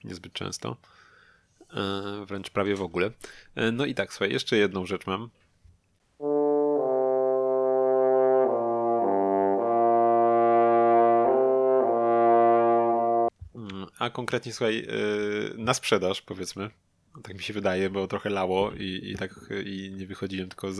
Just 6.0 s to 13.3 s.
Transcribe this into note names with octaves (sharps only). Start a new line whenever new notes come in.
D3
C3
A#2
G2
A#2
C3
A#2
A#2